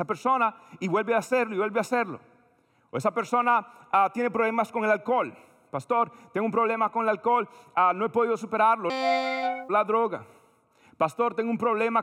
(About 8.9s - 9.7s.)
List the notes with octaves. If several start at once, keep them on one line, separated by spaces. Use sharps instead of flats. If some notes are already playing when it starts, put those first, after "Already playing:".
Already playing: C4
F5
F5
F#5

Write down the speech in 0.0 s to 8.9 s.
persona y vuelve a hacerlo y vuelve a hacerlo. O esa persona tiene problemas con el alcohol. Pastor, tengo un problema con el alcohol, no he podido superarlo,